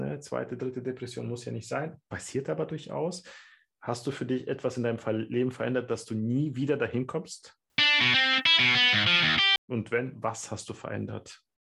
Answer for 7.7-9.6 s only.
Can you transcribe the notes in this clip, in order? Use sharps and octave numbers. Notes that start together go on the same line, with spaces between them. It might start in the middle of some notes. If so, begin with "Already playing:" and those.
D4
B2
C4
E4
B2
B3
G#2
F3
D#2
G4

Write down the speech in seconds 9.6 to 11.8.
Und wenn, was hast du verändert?